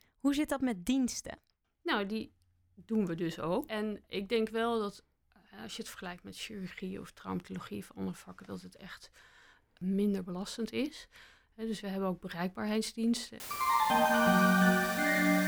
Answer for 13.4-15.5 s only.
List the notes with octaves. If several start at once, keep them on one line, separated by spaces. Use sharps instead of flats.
D6
C6
A#5
A5
A#3 D#5 G5
G6
D6 F#6
F#3
D6 F#6
F#3 F#6 A6
D4 C7
A#6
A6 C7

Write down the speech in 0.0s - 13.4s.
Hoe zit dat met diensten? Nou, die doen we dus ook. En ik denk wel dat eh, als je het vergelijkt met chirurgie of traumatologie of andere vakken, dat het echt minder belastend is. Dus we hebben ook bereikbaarheidsdiensten